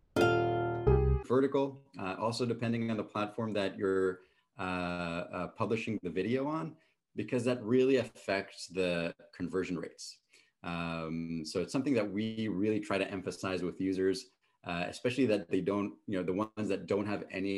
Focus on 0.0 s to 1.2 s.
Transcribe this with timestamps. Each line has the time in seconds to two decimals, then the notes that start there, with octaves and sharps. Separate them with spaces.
0.16 D#1 F4 A4 F5 D#7
0.87 C2 G4 G#4